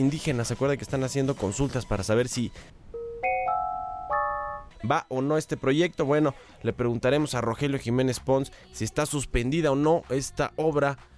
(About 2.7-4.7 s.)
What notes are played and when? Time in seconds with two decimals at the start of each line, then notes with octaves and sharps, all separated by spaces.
2.94 A#4
3.23 C5 F#5 C7 C#7 D#7
3.46 F5 F#5 G#5 E6
4.10 D5 G#5 C#6 D#6 E6 A6